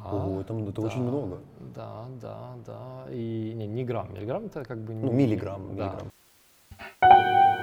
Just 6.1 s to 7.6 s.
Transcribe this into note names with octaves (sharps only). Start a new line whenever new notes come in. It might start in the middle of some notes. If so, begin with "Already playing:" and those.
F#5
G5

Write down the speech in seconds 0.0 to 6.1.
Ого, это, это да, очень много. Да, да, да. И не, не грамм. Миллиграмм это как бы... Ну, миллиграмм. Да, миллиграмм.